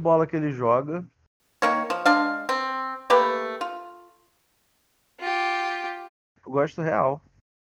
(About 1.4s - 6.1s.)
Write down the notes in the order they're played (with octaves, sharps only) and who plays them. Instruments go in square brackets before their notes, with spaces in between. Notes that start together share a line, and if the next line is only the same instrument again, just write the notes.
[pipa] D#3 A#3 C#5
F3
G#3 D4 F5
C4
A3 A#3 G4 B4
F4
[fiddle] F4 G4